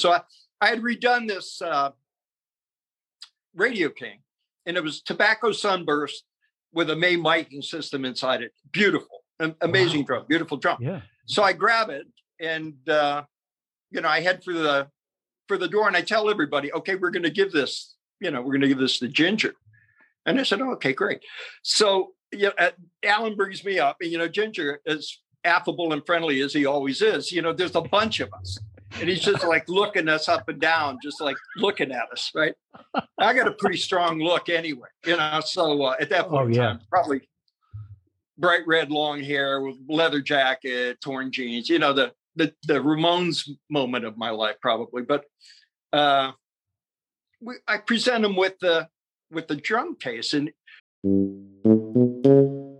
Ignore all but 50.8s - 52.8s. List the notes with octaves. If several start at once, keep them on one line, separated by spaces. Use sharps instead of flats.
G2
A2
B2
C#3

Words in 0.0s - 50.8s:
So I, I had redone this uh, Radio King, and it was tobacco sunburst with a May miking system inside it. Beautiful. Am- amazing Wow. drum, beautiful drum. Yeah. So I grab it and uh, you know I head for the for the door and I tell everybody, okay, we're going to give this, you know, we're going to give this to Ginger. And I said, oh, okay, great. So you know, uh, Alan brings me up, and you know, Ginger, as affable and friendly as he always is, you know, there's a bunch of us. And he's just like looking us up and down, just like looking at us, right? I got a pretty strong look anyway, you know. So uh, at that point, Oh, yeah. time, probably bright red long hair with leather jacket, torn jeans, you know, the the the Ramones moment of my life, probably. But uh, we, I present him with the with the drum case, and